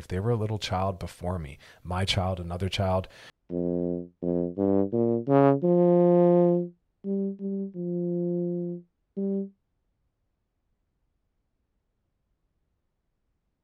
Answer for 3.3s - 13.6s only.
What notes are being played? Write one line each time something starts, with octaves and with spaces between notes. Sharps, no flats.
F2
F2
G2
A#2
C#3
F3
G3
G3
F3
G3